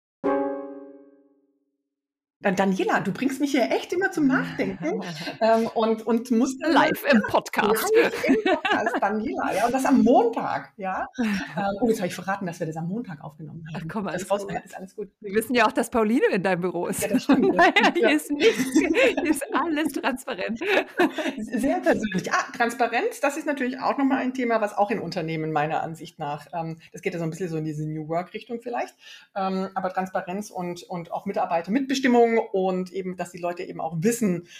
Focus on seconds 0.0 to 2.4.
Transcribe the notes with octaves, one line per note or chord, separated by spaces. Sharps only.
C#4 D4 G4 G#4 C5 C#5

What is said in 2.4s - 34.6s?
Dann Daniela, du bringst mich hier echt immer zum Nachdenken ähm, und und musst live im Podcast. Live im Podcast, Daniela, ja und das am Montag, ja. Ähm, oh, jetzt habe ich verraten, dass wir das am Montag aufgenommen haben. Ach, komm, alles das raus, ist alles gut. Wir wissen ja auch, dass Pauline in deinem Büro ist. Ja, das stimmt. Das stimmt hier ist nichts, hier ist alles transparent. Sehr persönlich. Ah, Transparenz, das ist natürlich auch nochmal ein Thema, was auch in Unternehmen meiner Ansicht nach, ähm, das geht ja so ein bisschen so in diese New Work-Richtung vielleicht. Ähm, aber Transparenz und, und auch Mitarbeitermitbestimmung und eben, dass die Leute eben auch wissen,